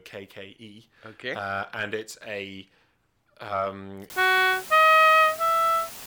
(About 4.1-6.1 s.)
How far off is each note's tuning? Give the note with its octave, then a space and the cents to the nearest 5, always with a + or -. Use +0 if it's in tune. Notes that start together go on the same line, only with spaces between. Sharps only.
F#4 +15
D#5 +30
E5 +5